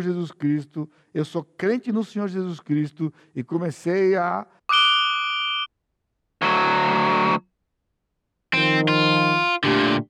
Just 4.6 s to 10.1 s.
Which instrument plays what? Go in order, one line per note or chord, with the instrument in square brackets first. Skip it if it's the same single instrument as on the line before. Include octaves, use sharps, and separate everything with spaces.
[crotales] D6 D#6 F#6 D7 G7
[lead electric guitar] D2 F#3
[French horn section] D#3 F3 [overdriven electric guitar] C4
[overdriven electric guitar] F4
[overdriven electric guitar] A#2 D3 [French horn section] A3 D4 G4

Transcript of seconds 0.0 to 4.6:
Jesus Cristo, eu sou crente no Senhor Jesus Cristo e comecei a